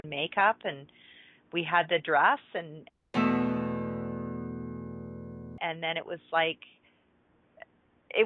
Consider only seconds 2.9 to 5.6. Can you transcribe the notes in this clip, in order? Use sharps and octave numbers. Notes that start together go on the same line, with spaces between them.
E2 B2 A3 E5